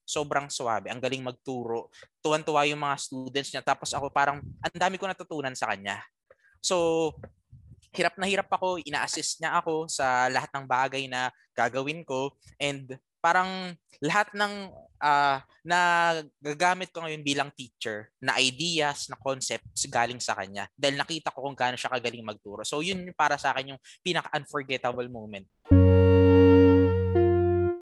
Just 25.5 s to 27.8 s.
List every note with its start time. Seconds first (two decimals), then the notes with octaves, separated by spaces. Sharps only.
25.71 F#2 C#4 A#4
27.15 F4